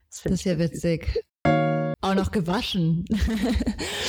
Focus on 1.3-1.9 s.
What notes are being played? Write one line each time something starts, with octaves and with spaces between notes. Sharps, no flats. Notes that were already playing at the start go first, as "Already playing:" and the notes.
D#3 A#3 D#4 F#4 C#5 F5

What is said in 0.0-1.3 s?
Das, das ist ja witzig.